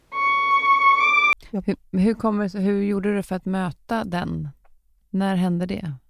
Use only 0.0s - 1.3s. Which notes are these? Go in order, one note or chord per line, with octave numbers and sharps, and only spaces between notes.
C#6
D6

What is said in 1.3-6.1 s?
Hur, hur, kommer, hur gjorde du för att möta den? När hände det?